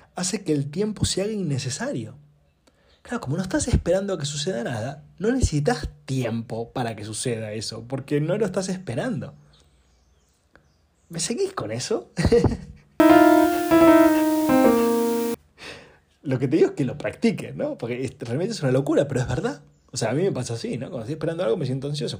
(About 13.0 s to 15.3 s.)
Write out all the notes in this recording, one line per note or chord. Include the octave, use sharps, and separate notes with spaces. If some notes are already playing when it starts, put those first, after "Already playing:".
Already playing: D#4 E4
F4
E4
E4
D#4
C4
A#3